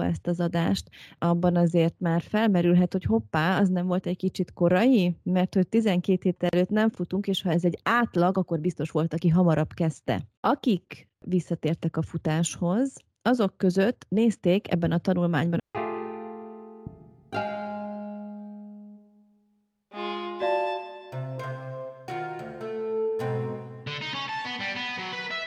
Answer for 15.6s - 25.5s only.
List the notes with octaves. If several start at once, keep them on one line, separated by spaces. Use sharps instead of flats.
A3 F4 G4 G#4
G#3 F5 G5
G#3 F4
F#4 D5 F5 A5
C3
C3 C5
D#3 F4 F#4
D2
A3
G#2 B2 C4
D3
D#4
C#4
A5
B3
G3
B3
F#3
B4
E5